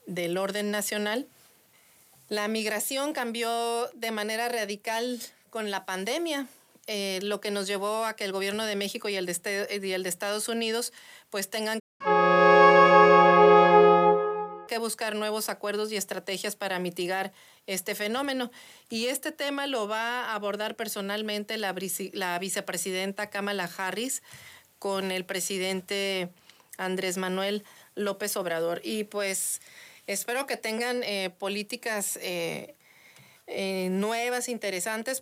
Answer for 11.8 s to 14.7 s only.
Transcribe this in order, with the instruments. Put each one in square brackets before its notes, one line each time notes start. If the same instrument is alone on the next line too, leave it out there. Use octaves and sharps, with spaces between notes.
[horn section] F3 G#4 [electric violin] C#5